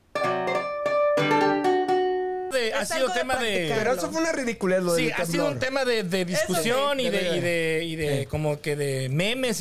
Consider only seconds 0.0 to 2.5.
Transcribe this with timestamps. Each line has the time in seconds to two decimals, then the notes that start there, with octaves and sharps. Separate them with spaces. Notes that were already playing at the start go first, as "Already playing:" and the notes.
0.15 D5
0.24 C3 F#3
0.47 C5
0.55 D5
0.86 D5
1.17 D3 G3 B4
1.31 A4
1.41 G4
1.64 F#4
1.88 F#4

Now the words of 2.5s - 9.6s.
de. Ha sido de tema de. Pero eso fue una ridiculez lo Sí, del ha sido un tema de, de discusión sí. y, de, y, de, y de Sí. como que de memes